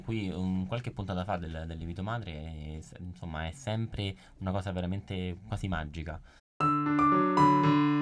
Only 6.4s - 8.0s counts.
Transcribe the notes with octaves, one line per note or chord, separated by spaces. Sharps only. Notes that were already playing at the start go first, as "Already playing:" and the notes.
D3 E6
D4
D6
F#3
D3 B5
D3